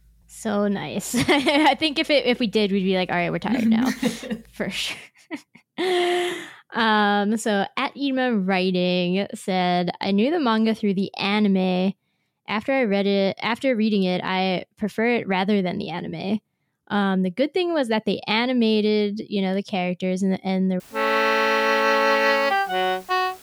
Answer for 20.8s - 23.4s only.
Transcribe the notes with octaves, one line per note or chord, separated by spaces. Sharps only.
A3 C#4
G4
F#3 F#5
F#4